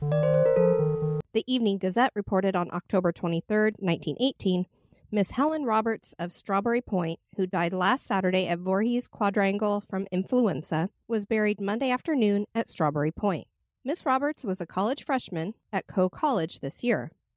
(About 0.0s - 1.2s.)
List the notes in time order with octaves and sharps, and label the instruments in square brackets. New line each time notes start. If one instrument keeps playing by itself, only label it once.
[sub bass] D3
[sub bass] D#3 [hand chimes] D5
[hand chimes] C5
C5
A#4
[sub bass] F3 [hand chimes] A4
[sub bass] D#3
D#3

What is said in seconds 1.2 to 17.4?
The Evening Gazette reported on October 23, 1918, Miss Helen Roberts of Strawberry Point, who died last Saturday at Voorhees Quadrangle from influenza, was buried Monday afternoon at Strawberry Point. Miss Roberts was a college freshman at Coe College this year.